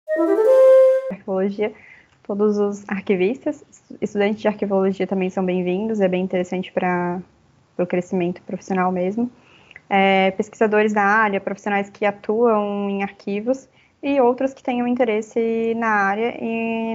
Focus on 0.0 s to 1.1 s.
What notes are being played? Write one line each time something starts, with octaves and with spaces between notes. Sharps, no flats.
D#5
E4
G4
A4
C5